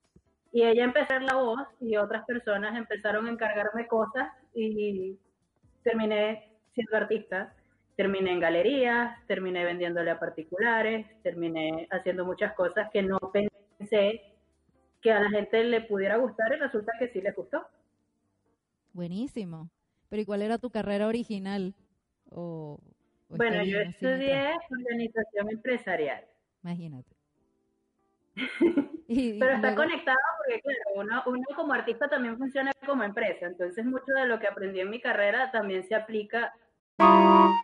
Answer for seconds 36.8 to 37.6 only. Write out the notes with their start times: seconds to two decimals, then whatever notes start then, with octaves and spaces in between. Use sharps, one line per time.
37.00 G3 E4 F4 A#5 B5 C#6 D#6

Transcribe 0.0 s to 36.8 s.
Y ella empezó a la voz y otras personas empezaron a encargarme cosas y terminé siendo artista. Terminé en galerías, terminé vendiéndole a particulares, terminé haciendo muchas cosas que no pensé que a la gente le pudiera gustar y resulta que sí le gustó. Buenísimo. Pero ¿y cuál era tu carrera original? O, bueno, yo estudié organización empresarial. Imagínate. Pero está conectado porque, claro, uno, uno como artista también funciona como empresa. Entonces, mucho de lo que aprendí en mi carrera también se aplica